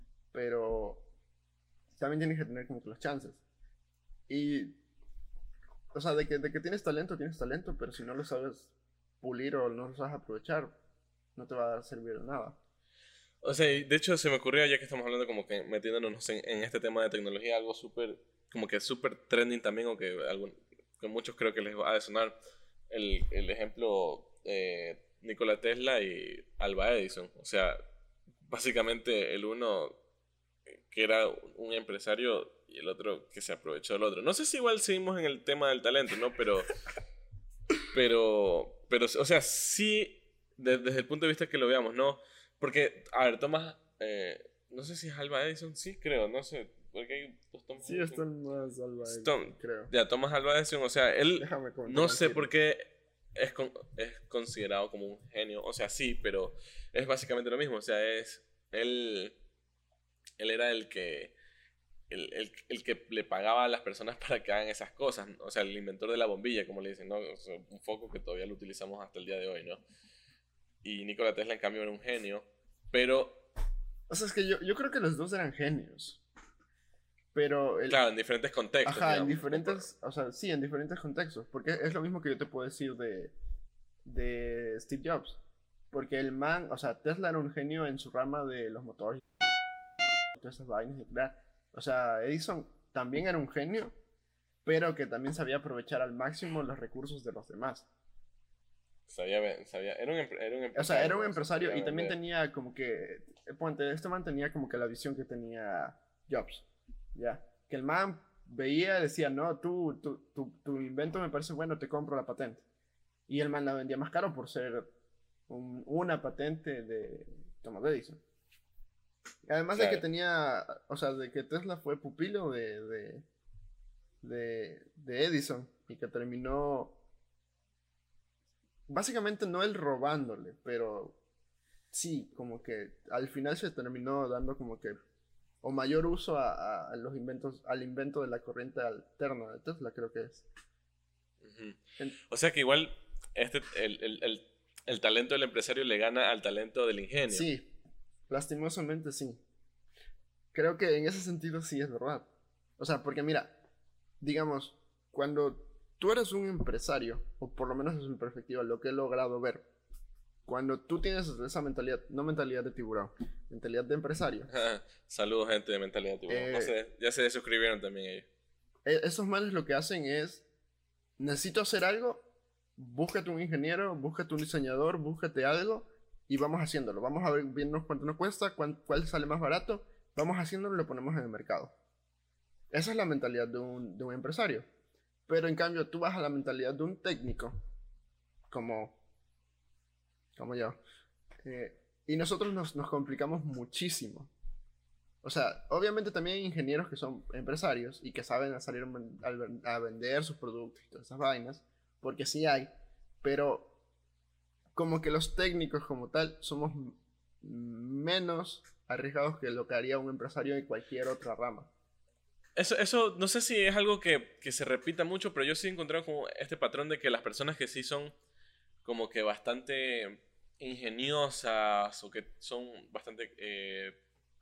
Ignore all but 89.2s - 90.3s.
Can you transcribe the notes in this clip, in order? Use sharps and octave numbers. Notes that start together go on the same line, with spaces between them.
F#5
F5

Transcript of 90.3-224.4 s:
y todas esas vainas O sea, Edison también era un genio, pero que también sabía aprovechar al máximo los recursos de los demás. Sabía, sabía, era un, era un empresario. O sea, era un empresario y también tenía como que, ponte, este man tenía como que la visión que tenía Jobs, ¿ya? Que el man veía, decía, no, tú, tu, invento me parece bueno, te compro la patente. Y el man la vendía más caro por ser una patente de Thomas Edison. Además de que tenía, o sea, de que Tesla fue pupilo de, de, de, Edison y que terminó, básicamente no él robándole, pero sí, como que al final se terminó dando como que o mayor uso a, los inventos, al invento de la corriente alterna de Tesla, creo que es. o sea que igual este, el, talento del empresario le gana al talento del ingenio. Sí, lastimosamente sí. Creo que en ese sentido sí es verdad. O sea, porque mira, digamos, cuando tú eres un empresario, o por lo menos es mi perspectiva, lo que he logrado ver, cuando tú tienes esa mentalidad, no mentalidad de tiburón, mentalidad de empresario. Saludos, gente de mentalidad de tiburón. Eh, ya se suscribieron también ellos. E, esos manes lo que hacen es: necesito hacer algo, búscate un ingeniero, búscate un diseñador, búscate algo y vamos haciéndolo. Vamos a ver viendo cuánto nos cuesta, cuál sale más barato, vamos haciéndolo y lo ponemos en el mercado. Esa es la mentalidad de un, de un empresario. Pero en cambio, tú vas a la mentalidad de un técnico, como como yo. Eh, y nosotros nos, nos, complicamos muchísimo. O sea, obviamente también hay ingenieros que son empresarios y que saben salir a, vender sus productos y todas esas vainas, porque sí hay, pero como que los técnicos como tal somos menos arriesgados que lo que haría un empresario en cualquier otra rama. eso, eso no sé si es algo que, que, se repita mucho, pero yo sí he encontrado como este patrón de que las personas que sí son como que bastante ingeniosas o que son bastante eh,